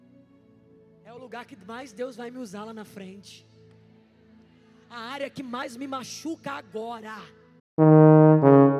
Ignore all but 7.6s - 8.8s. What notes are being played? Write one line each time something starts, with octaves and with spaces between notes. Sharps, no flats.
D#3
C#3